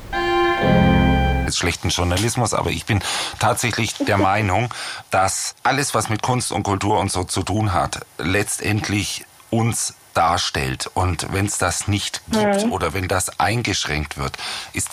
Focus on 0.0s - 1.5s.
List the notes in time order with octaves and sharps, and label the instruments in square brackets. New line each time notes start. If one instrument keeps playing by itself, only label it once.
[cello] F4 [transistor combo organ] G5
[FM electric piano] C2 G#3 C4 [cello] F2